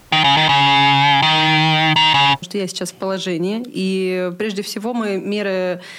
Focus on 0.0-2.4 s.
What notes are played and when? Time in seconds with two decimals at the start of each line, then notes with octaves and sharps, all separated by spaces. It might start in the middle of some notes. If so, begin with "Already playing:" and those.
0.12 D#3
0.24 C#3
0.37 D#3
0.49 C#3
1.22 D#3
1.96 D#3
2.14 C#3